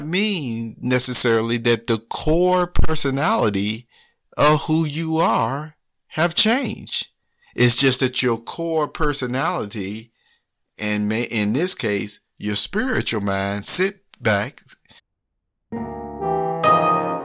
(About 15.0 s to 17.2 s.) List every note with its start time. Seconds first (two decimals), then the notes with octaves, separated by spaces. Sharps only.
15.72 D2 A#3
16.20 E3 G4
16.64 D#2 C#3 F3 D#5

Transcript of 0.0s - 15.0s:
mean necessarily that the core personality of who you are have changed. It's just that your core personality and may, in this case, your spiritual mind sit back